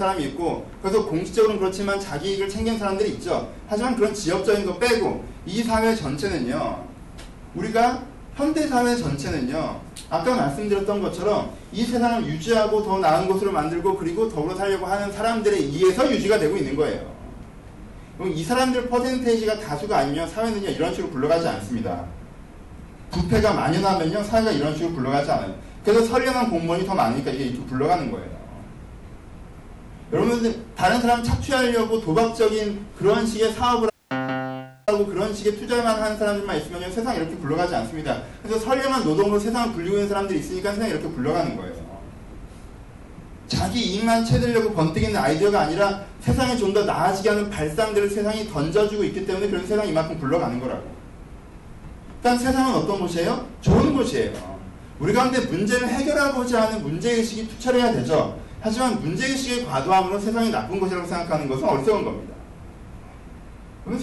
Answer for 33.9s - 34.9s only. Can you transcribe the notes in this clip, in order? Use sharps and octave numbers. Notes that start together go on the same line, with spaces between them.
C3
C3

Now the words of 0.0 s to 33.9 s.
사람이 있고 그래서 공식적으로는 그렇지만 자기 이익을 챙긴 사람들이 있죠. 하지만 그런 지역적인 거 빼고 이 사회 전체는요. 우리가 현대 사회 전체는요. 아까 말씀드렸던 것처럼 이 세상을 유지하고 더 나은 곳으로 만들고 그리고 더불어 살려고 하는 사람들에 의해서 유지가 되고 있는 거예요. 그럼 이 사람들 퍼센테이지가 다수가 아니면 사회는요 이런 식으로 굴러가지 않습니다. 부패가 만연하면요 사회가 이런 식으로 굴러가지 않아요. 그래서 선량한 공무원이 더 많으니까 이게 이렇게 굴러가는 거예요. 여러분들 다른 사람 착취하려고 도박적인 그런 식의 사업을